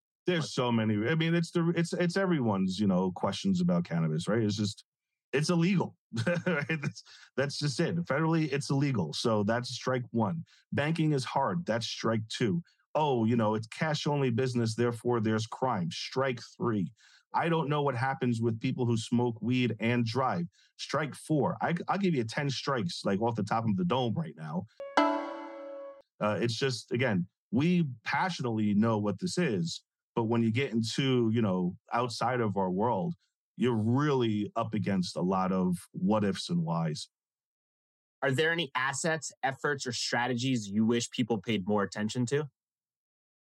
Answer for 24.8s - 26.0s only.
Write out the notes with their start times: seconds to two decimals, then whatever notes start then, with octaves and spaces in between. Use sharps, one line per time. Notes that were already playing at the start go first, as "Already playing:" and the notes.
Already playing: C#5
24.97 D4 E4